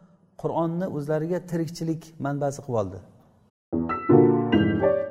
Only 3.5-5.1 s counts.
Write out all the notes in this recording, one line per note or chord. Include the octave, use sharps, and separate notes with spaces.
E2
E6 B6
A#2 D3 A#3 F4 F#4 A4
F1 G#2 E3 G6 B6 F7
G4 C#5 D5